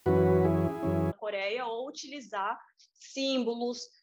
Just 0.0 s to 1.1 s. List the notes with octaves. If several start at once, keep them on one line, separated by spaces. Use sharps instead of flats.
F#2 E3 C#4 F#4 B4
E4 G#4
F#2 E3 C#4